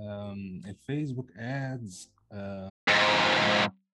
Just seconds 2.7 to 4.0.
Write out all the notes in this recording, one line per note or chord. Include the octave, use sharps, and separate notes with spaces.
F2 G#2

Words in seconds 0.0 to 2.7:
الفيسبوك أدز